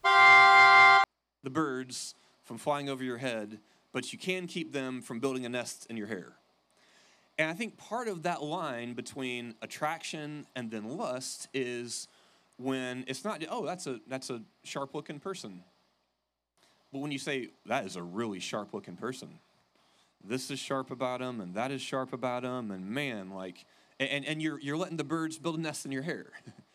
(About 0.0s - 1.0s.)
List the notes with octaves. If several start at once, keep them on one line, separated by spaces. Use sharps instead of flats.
G4 F5 C6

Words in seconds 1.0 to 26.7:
the birds from flying over your head, but you can keep them from building a nest in your hair. And I think part of that line between attraction and then lust is when it's not, oh, that's a, that's a sharp looking person. But when you say, that is a really sharp looking person, this is sharp about him and that is sharp about him and man like and, and you're, you're letting the birds build a nest in your hair